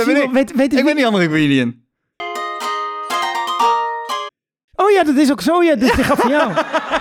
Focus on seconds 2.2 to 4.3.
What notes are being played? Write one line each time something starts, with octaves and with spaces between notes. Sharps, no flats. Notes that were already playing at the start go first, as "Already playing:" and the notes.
Already playing: F4 G#4 C5
D#5
D#4 G#4 C5 D#5 F5
F4 C5 D#5 F5 G#5
G5 A#5
A#5 D6
C6 D#6
G4 A#4 D#5 A#5 D6
G#4 D5 G#5 C6